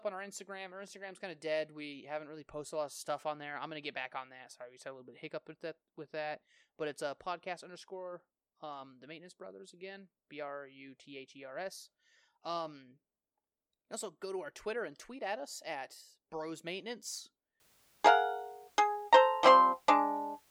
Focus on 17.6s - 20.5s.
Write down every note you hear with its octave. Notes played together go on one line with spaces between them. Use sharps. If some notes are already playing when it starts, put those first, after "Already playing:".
G#4 A#4 F5 F#5
G#4
A4 C5 A#5
F3 G3 C4 C6
G#3 D4